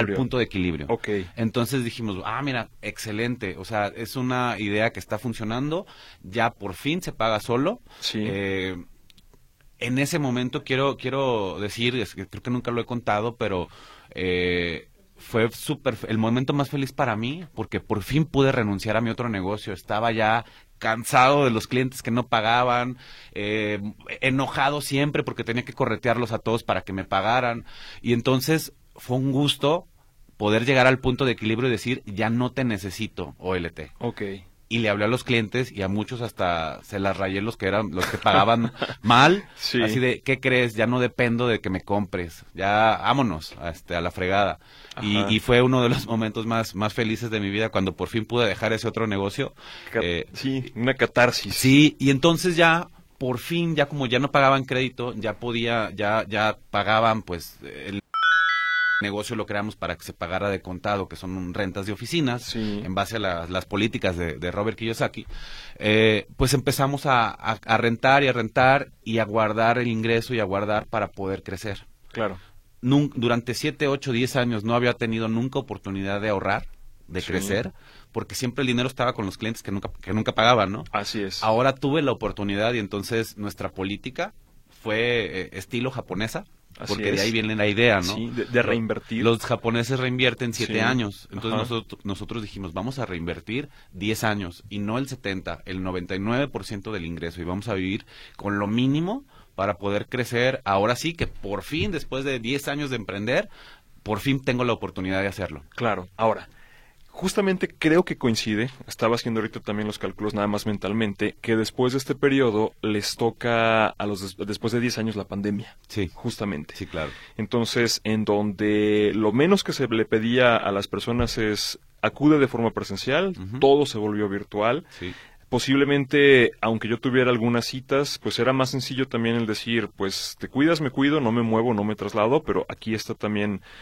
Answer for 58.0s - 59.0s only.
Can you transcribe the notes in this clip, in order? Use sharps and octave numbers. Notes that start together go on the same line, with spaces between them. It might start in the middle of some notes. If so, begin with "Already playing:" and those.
E6
F#6
G#6
E6
B6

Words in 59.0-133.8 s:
negocio lo creamos para que se pagara de contado, que son rentas de oficinas, en base a las políticas de, Robert Kiyosaki, eh, pues empezamos a, rentar y a rentar y a guardar el ingreso y a guardar para poder crecer. Claro. durante siete, ocho, diez años no había tenido nunca oportunidad de ahorrar, de crecer porque siempre el dinero estaba con los clientes que nunca, que nunca pagaban, ¿no? Así es. Ahora tuve la oportunidad y entonces nuestra política fue eh, estilo japonesa, porque de ahí viene la idea, ¿no? Sí, de, reinvertir. Los japoneses reinvierten siete años. Entonces nosotros, nosotros dijimos, vamos a reinvertir diez años y no el 70, el 99% del ingreso y vamos a vivir con lo mínimo para poder crecer. Ahora sí que por fin, después de 10 años de emprender, por fin tengo la oportunidad de hacerlo. Claro, ahora, justamente creo que coincide, estaba haciendo ahorita también los cálculos nada más mentalmente, que después de este periodo les toca a los después de 10 años la pandemia. Sí. Justamente. Sí, claro. Entonces, en donde lo menos que se le pedía a las personas es acude de forma presencial, todo se volvió virtual. Sí posiblemente, aunque yo tuviera algunas citas, pues era más sencillo también el decir, pues te cuidas, me cuido, no me muevo, no me traslado, pero aquí está también